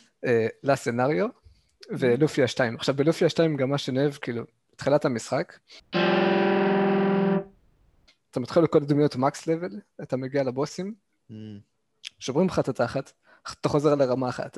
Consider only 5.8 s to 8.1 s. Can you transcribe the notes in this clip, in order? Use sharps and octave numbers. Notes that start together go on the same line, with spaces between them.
F3 G3